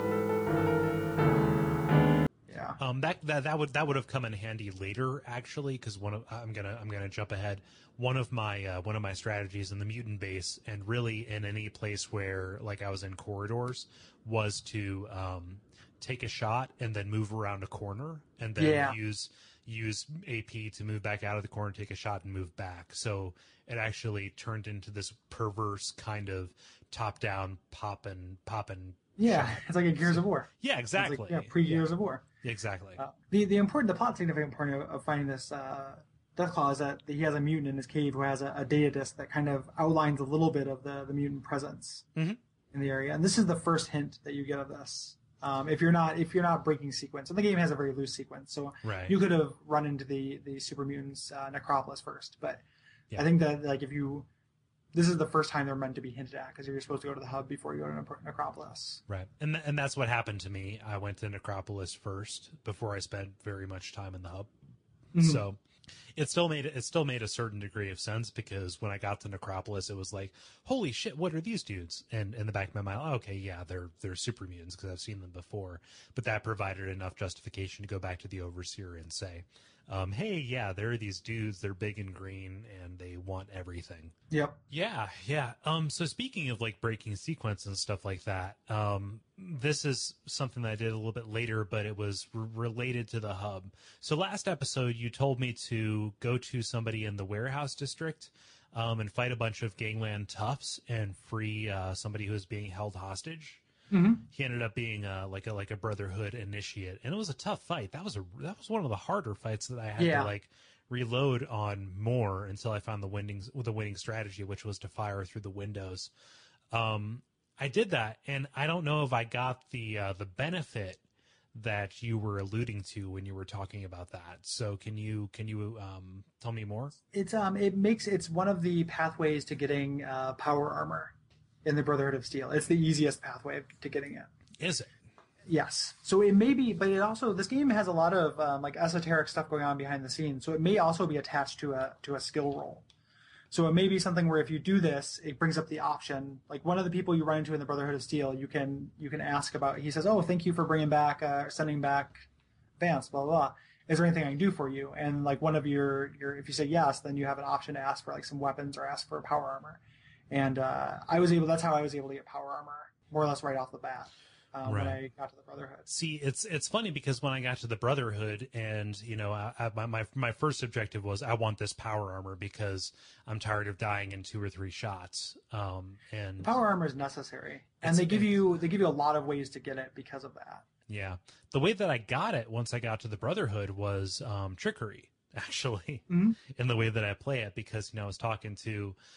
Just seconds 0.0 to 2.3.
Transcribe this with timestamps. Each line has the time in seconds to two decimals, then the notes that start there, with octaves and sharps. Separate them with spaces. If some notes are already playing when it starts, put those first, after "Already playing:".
Already playing: G#2 E3 G3 A4 B4
0.11 A4
0.29 A4
0.46 G#1 G2 E3 A#4
0.56 A4
0.66 A#4
0.83 A4
1.17 E1 D#2 C#3 E3 G#3 A4
1.89 D#2 D#3 G#3 B3 D4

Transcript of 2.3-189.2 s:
Yeah. Um, that that that would that would have come in handy later, actually, because one of I'm gonna I'm gonna jump ahead. One of my uh, one of my strategies in the mutant base, and really in any place where like I was in corridors, was to um, take a shot and then move around a corner, and then Yeah. use use AP to move back out of the corner, take a shot, and move back. So it actually turned into this perverse kind of top down pop and pop and yeah, it's like a Gears of War. yeah It's like, exactly yeah, pre Gears of War. exactly Uh, the the important, the plot significant part of, of finding this uh, Deathclaw is that he has a mutant in his cave who has a, a data disk that kind of outlines a little bit of the, the mutant presence Mhm. in the area, and this is the first hint that you get of this. Um, if you're not if you're not breaking sequence, and the game has a very loose sequence, so Right. you could have run into the the super mutants uh, Necropolis first, but Yeah. I think that like if you this is the first time they're meant to be hinted at because you're supposed to go to the hub before you go to Necropolis. Right. And th- and that's what happened to me. I went to Necropolis first before I spent very much time in the hub. So it still made it still made a certain degree of sense because when I got to Necropolis, it was like, holy shit, what are these dudes? And in the back of my mind, oh, okay, yeah, they're they're super mutants because I've seen them before. But that provided enough justification to go back to the Overseer and say, um, hey, yeah, there are these dudes, they're big and green, and they want everything. Yep. Yeah, yeah. Um, so speaking of like breaking sequence and stuff like that, um, this is something that I did a little bit later, but it was r- related to the hub. So last episode, you told me to go to somebody in the warehouse district, um, and fight a bunch of gangland toughs and free, uh, somebody who was being held hostage. He ended up being uh, like a like a brotherhood initiate, and it was a tough fight. That was a that was one of the harder fights that I had Yeah. to like reload on more until I found the winning the winning strategy, which was to fire through the windows. Um, I did that, and I don't know if I got the uh, the benefit that you were alluding to when you were talking about that. So can you can you um, tell me more? It's um it makes it's one of the pathways to getting uh, power armor in the Brotherhood of Steel. It's the easiest pathway to getting it. Is it? Yes. So it may be, but it also this game has a lot of um, like esoteric stuff going on behind the scenes. So it may also be attached to a to a skill roll. So it may be something where if you do this, it brings up the option. Like one of the people you run into in the Brotherhood of Steel, you can you can ask about. He says, "Oh, thank you for bringing back, uh, sending back Vance." Blah, blah blah. Is there anything I can do for you? And like one of your your if you say yes, then you have an option to ask for like some weapons or ask for a power armor. And uh, I was able. That's how I was able to get power armor more or less right off the bat um, when I got to the Brotherhood. See, it's it's funny because when I got to the Brotherhood, and you know, I, I, my my my first objective was I want this power armor because I'm tired of dying in two or three shots. Um, and Power armor is necessary, and they give you they give you a lot of ways to get it because of that. Yeah. The way that I got it once I got to the Brotherhood was um, trickery, actually, in the way that I play it, because you know I was talking to